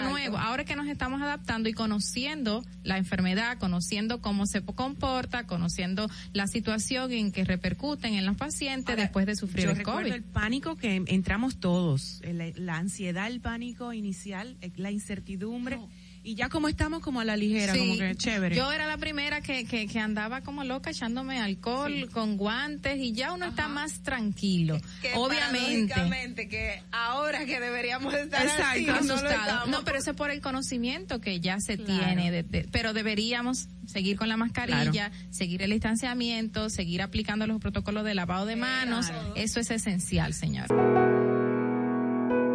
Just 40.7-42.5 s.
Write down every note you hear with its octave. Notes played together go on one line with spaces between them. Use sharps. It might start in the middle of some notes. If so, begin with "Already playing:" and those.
Already playing: B2 G#3 B3 E4 G#4 A#4
F#4
F#4
B4